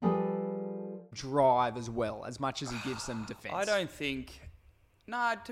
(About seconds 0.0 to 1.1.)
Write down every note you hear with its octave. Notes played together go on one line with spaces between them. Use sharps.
F3 G3 G#4 A4 B4